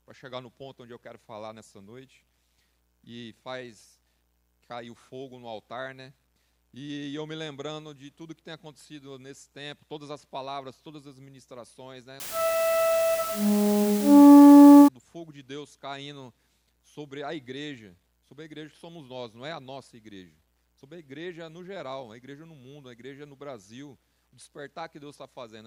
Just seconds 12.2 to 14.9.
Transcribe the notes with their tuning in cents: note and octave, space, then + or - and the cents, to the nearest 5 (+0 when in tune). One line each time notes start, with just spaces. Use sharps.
E5 -5
G#3 -5
D4 -40